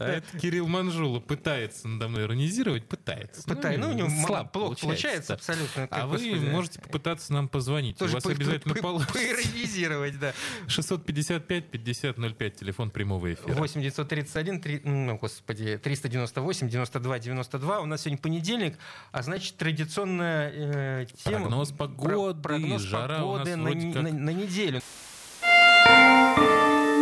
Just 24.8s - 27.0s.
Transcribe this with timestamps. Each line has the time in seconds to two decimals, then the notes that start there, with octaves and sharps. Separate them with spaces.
25.44 F5
25.86 C4 A#4
26.37 D4 A4 D#5 D6